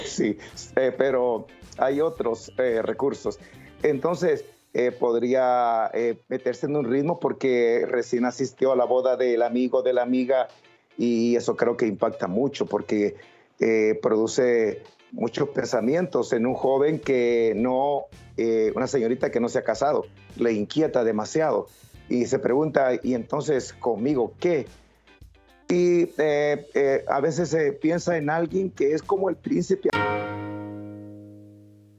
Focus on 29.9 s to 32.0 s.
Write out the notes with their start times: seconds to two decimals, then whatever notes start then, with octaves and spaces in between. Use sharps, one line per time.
29.93 G#2 A#4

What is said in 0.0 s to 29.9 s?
sí, eh, pero hay otros eh, recursos. Entonces podría meterse en un ritmo porque recién asistió a la boda del amigo de la amiga y eso creo que impacta mucho porque produce muchos pensamientos en un joven que no, eh, una señorita que no se ha casado, le inquieta demasiado y se pregunta, ¿y entonces conmigo qué? Y eh, eh, a veces se piensa en alguien que es como el príncipe